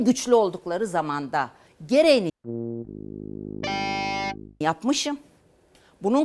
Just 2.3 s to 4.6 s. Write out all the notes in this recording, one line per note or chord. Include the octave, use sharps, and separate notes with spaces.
A#2
G#1
D5 G5